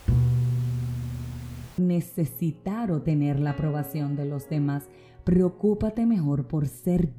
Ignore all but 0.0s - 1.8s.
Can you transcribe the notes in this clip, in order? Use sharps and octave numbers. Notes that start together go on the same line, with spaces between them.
D#2 B2